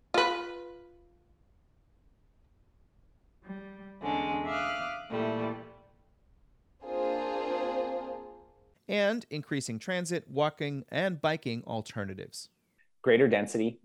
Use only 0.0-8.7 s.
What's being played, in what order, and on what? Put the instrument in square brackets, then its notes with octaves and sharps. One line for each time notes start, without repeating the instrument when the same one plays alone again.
[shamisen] F4 B4
[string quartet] G3
E2 D3 G#3 C#4
E5 F5 D6 D#6 F6 F#6
A#2 E3 G3 A3
[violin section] A#3 C4 D4 F4 G#4 C5